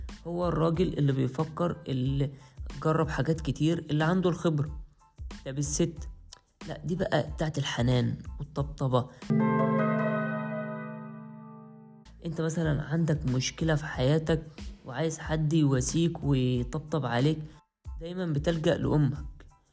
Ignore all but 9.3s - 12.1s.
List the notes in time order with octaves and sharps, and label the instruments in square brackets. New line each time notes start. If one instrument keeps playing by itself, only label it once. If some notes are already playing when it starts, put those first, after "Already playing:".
Already playing: [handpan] C3 D#3 A3 [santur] G4
[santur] A4 C5
C5 E5
B4 D#5
B4 D#5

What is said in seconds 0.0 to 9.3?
هو الراجل اللي بيفكر اللي جرب حاجات كتير اللي عنده الخبرة. طب الست لا دي بقى بتاعت الحنان والطبطبة.